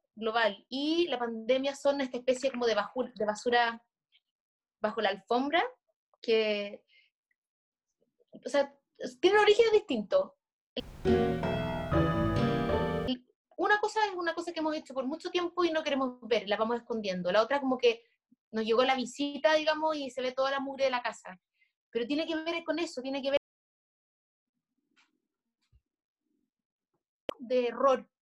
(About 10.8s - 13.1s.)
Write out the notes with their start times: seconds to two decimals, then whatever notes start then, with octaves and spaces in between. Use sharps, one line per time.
11.05 E2 A#2 A#3 C#4 F#4
11.43 B1 E5
11.92 E2 C#3 E3 D5 D#6
12.14 G1 A2
12.36 C#3 G3 A#3
12.69 E2 A4 D5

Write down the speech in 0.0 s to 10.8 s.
global y la pandemia son esta especie como de, de basura bajo la alfombra que, o sea, tienen orígenes distintos